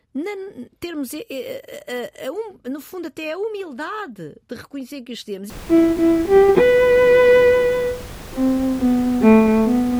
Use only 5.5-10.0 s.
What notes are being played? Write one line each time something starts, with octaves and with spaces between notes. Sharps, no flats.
E4
E4
G4
B4
C4
B3
A3
B3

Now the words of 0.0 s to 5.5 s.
na, termos, a, a, a, um, no fundo, até a humildade de reconhecer que os temos.